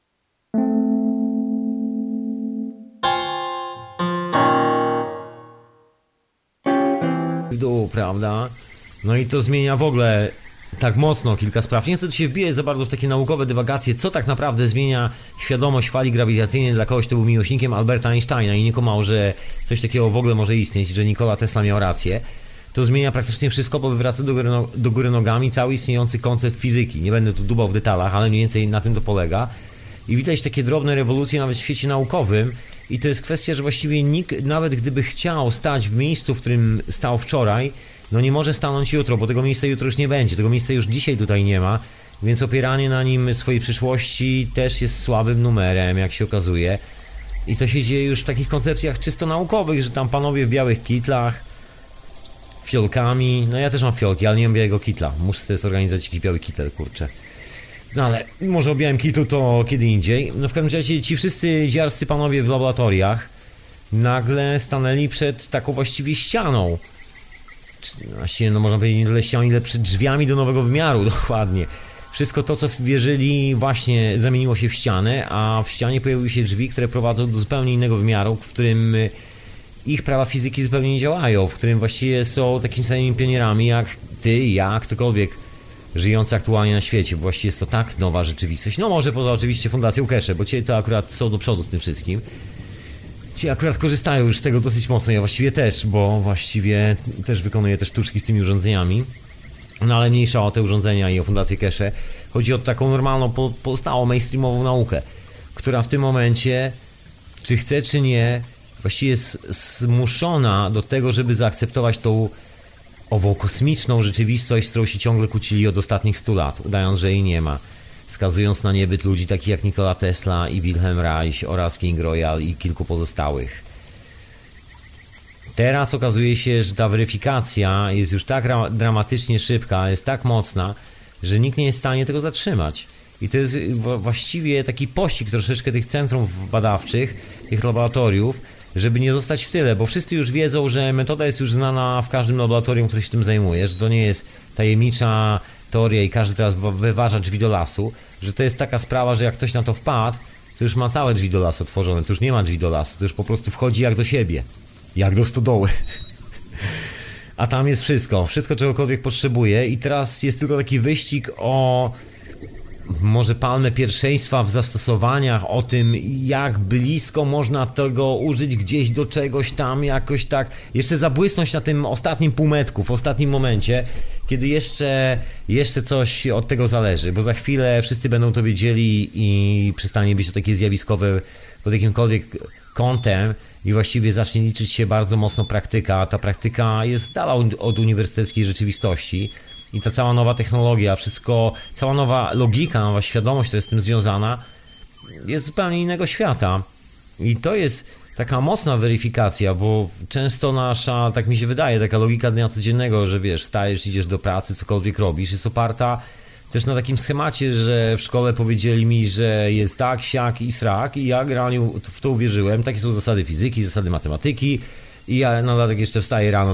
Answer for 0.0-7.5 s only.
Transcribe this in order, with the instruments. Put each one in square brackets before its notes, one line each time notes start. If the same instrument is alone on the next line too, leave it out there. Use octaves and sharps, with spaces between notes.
[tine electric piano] A3 C4
[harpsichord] F4 C5 G5 G#5 C#6
F3
A#2 D#3 C#4
[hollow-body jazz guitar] C#4 F4 G4
E3 C4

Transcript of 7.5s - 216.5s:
w dół, prawda? No i to zmienia w ogóle tak mocno kilka spraw. Nie chcę się wbijać za bardzo w takie naukowe dywagacje, co tak naprawdę zmienia świadomość fali grawitacyjnej dla kogoś, kto był miłośnikiem Alberta Einsteina i nie kumał, że coś takiego w ogóle może istnieć, że Nikola Tesla miał rację. To zmienia praktycznie wszystko, bo wywraca do góry, no- do góry nogami cały istniejący koncept fizyki. Nie będę tu dubał w detalach, ale mniej więcej na tym to polega. I widać takie drobne rewolucje nawet w świecie naukowym. I to jest kwestia, że właściwie nikt, nawet gdyby chciał stać w miejscu, w którym stał wczoraj, no nie może stanąć jutro, bo tego miejsca jutro już nie będzie. Tego miejsca już dzisiaj tutaj nie ma. Więc opieranie na nim swojej przyszłości też jest słabym numerem, jak się okazuje. I to się dzieje już w takich koncepcjach czysto naukowych, że tam panowie w białych kitlach, fiolkami. No ja też mam fiolki, ale nie mam białego kitla. Muszę sobie zorganizować jakiś biały kitel, kurczę. No ale może o białym kitlu to kiedy indziej. No w każdym razie ci wszyscy ziarscy panowie w laboratoriach nagle stanęli przed taką właściwie ścianą. Właściwie no można powiedzieć nie tyle ścianą, ile przed drzwiami do nowego wymiaru, dokładnie. wszystko to, co wierzyli, właśnie zamieniło się w ścianę, a w ścianie pojawiły się drzwi, które prowadzą do zupełnie innego wymiaru, w którym y, ich prawa fizyki zupełnie nie działają, w którym właściwie są takimi samymi pionierami jak ty, ja, ktokolwiek żyjący aktualnie na świecie. Właściwie jest to tak nowa rzeczywistość. No może poza oczywiście Fundacją Kesze, bo ci to akurat są do przodu z tym wszystkim. Ci akurat korzystają już z tego dosyć mocno, ja właściwie też, bo właściwie też wykonuję te sztuczki z tymi urządzeniami. No ale mniejsza o te urządzenia i o Fundację Kesze. Chodzi o taką normalną, po, pozostałą mainstreamową naukę, która w tym momencie, czy chce, czy nie, właściwie jest zmuszona do tego, żeby zaakceptować tą ową kosmiczną rzeczywistość, z którą się ciągle kłócili od ostatnich 100 lat, udając, że jej nie ma. Skazując na niebyt ludzi takich jak Nikola Tesla i Wilhelm Reich oraz King Royal i kilku pozostałych. Teraz okazuje się, że ta weryfikacja jest już tak dramatycznie szybka, jest tak mocna, że nikt nie jest w stanie tego zatrzymać. I to jest właściwie taki pościg troszeczkę tych centrów badawczych, tych laboratoriów, żeby nie zostać w tyle, bo wszyscy już wiedzą, że metoda jest już znana w każdym laboratorium, które się tym zajmuje, że to nie jest tajemnicza teoria i każdy teraz wyważa drzwi do lasu, że to jest taka sprawa, że jak ktoś na to wpadł, to już ma całe drzwi do lasu otworzone, to już nie ma drzwi do lasu, to już po prostu wchodzi jak do siebie, jak do stodoły. A tam jest wszystko, wszystko czegokolwiek potrzebuje i teraz jest tylko taki wyścig o może palmę pierwszeństwa w zastosowaniach, o tym jak blisko można tego użyć gdzieś do czegoś tam, jakoś tak, jeszcze zabłysnąć na tym ostatnim półmetku, w ostatnim momencie, kiedy jeszcze, jeszcze coś od tego zależy, bo za chwilę wszyscy będą to wiedzieli i przestanie być to takie zjawiskowe pod jakimkolwiek kątem i właściwie zacznie liczyć się bardzo mocno praktyka, ta praktyka jest dala od uniwersyteckiej rzeczywistości i ta cała nowa technologia, wszystko, cała nowa logika, nowa świadomość, która jest z tym związana, jest zupełnie innego świata. I to jest taka mocna weryfikacja, bo często nasza, tak mi się wydaje, taka logika dnia codziennego, że wiesz, stajesz, idziesz do pracy, cokolwiek robisz, jest oparta też na takim schemacie, że w szkole powiedzieli mi, że jest tak, siak i srak i ja generalnie w to uwierzyłem. Takie są zasady fizyki, zasady matematyki i ja na dodatek jeszcze wstaję rano